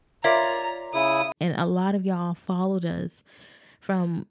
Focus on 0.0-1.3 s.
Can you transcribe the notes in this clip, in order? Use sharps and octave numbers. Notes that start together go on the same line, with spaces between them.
F4 A#4 C#5 D5 E5 A#5
C#3 E4 D#6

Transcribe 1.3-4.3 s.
And a lot of y'all followed us from